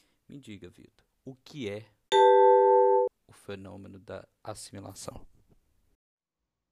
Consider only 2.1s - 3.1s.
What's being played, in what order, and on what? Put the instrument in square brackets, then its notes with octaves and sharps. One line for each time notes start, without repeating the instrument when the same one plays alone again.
[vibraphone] G4 B4 A5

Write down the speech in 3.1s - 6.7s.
o fenômeno da assimilação?